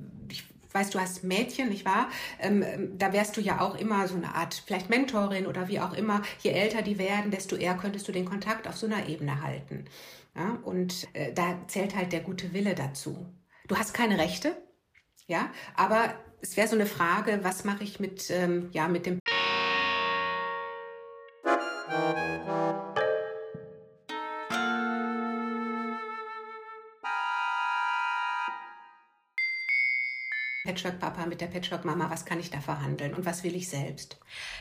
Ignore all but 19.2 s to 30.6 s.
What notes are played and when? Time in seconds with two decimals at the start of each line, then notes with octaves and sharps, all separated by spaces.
19.28 A#4 C#5
21.46 C#4 E4 F4 G#4 B4 D5
21.60 F6
21.89 D#3 E3 G5
22.15 E2 G#5
22.45 E3 G3
22.96 A4 C5 D5 D#5 G#5
24.09 D#4 A4
24.50 A#3 F4 F5 F#5 E6
27.04 G5 G#5 A#5 B5 D#6 F6
29.38 C7
29.69 C#7
30.32 A6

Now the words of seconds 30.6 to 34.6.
Patchwork-Papa, mit der Patchwork-Mama, was kann ich da verhandeln und was will ich selbst?